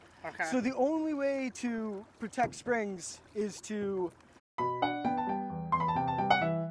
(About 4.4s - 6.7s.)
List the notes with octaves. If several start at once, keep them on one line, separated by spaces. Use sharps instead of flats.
B2 B5
D4 F#5
B3 G5
A5
G3 G5
E2
E2 C6
B5
A5
C3 G5
A5
G3 G5
F#5
E3 E5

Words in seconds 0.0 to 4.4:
Okay So the only way to protect springs is to